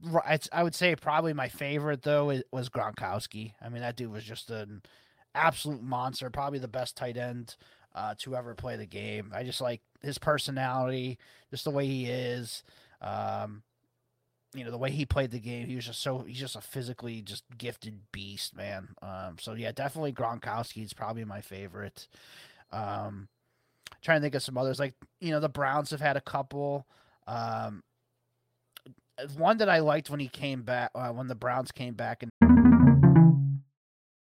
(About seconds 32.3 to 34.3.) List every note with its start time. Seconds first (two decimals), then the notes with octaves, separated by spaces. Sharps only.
32.42 E2 A#3
32.49 B3
32.57 A#3
32.63 E2 B3
32.72 A#3
32.80 B3
32.83 C#3 A#3
33.03 C#3 F3
33.16 E3